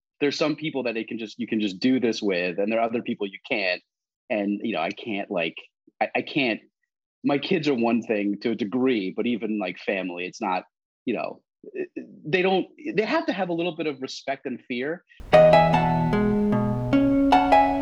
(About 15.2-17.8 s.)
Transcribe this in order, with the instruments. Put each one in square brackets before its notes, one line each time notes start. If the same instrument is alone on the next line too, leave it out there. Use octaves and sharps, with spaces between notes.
[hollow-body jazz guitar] E2 D#5 F#5
E5 G#5
B2 F#5 A5
G#3
B2
C#4
C#4 F#5 A5
E5 G#5